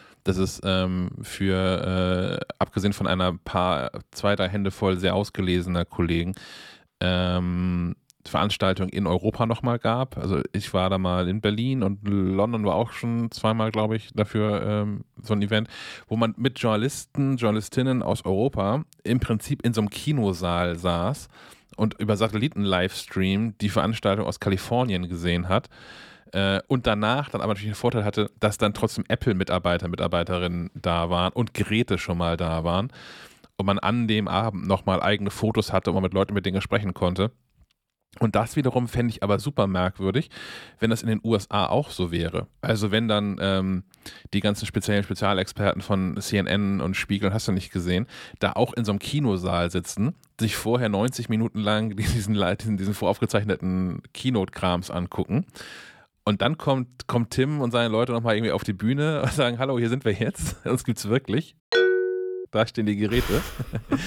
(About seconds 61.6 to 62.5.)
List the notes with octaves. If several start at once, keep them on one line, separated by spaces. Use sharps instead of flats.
F#4 A#4